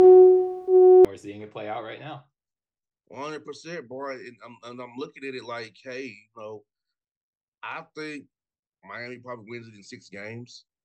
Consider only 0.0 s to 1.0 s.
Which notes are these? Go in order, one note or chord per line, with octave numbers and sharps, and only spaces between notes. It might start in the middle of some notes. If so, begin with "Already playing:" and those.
Already playing: F#4
F#4